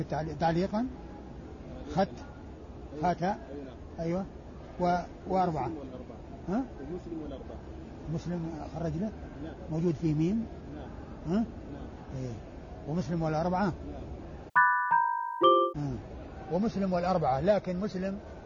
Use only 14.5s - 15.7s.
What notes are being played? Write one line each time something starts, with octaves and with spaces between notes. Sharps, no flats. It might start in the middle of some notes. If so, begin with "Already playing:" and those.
B5 D6 F#6 G#6 A6
A#5 B5 G6
E4 F4 G4 C5 D6 G7